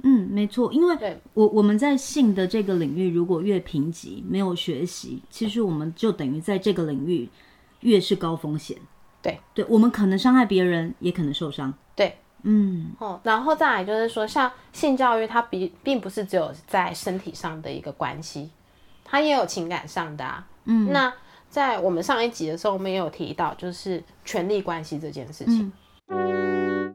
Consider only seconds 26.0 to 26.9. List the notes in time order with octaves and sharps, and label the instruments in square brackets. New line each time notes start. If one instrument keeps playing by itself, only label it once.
[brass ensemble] G2 D4 F#4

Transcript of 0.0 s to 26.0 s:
嗯，没错，因为我我们在性的这个领域，如果越贫瘠，没有学习，其实我们就等于在这个领域越是高风险。对，对，我们可能伤害别人，也可能受伤。对，嗯，哦，然后再来就是说，像性教育，它比并不是只有在身体上的一个关系，它也有情感上的啊。嗯，那。在我们上一集的时候，我们也有提到，就是权力关系这件事情，嗯、